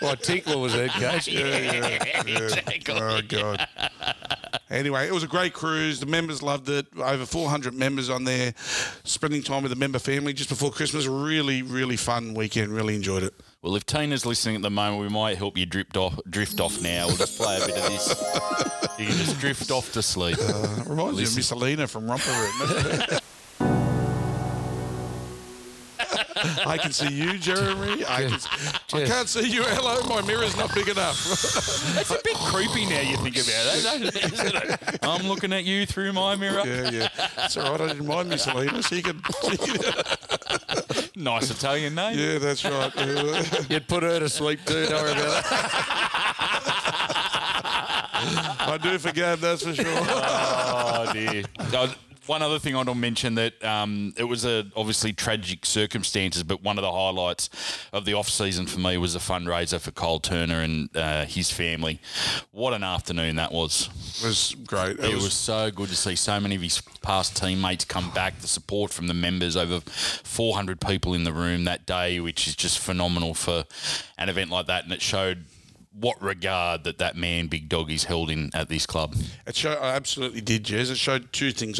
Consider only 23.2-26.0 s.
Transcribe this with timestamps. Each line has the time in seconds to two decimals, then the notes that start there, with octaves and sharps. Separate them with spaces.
23.60 B1 E2 G2 D3 B3 F#4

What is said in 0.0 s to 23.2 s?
Well, Tinkler was head coach. Yeah, yeah, exactly. Oh god. Anyway, it was a great cruise. The members loved it. Over 400 members on there, spending time with the member family just before Christmas. Really, really fun weekend. Really enjoyed it. Well, if Tina's listening at the moment, we might help you drift off, drift off now. We'll just play a bit of this. You can just drift off to sleep. Uh, it reminds me of Miss Alina from Romper Room.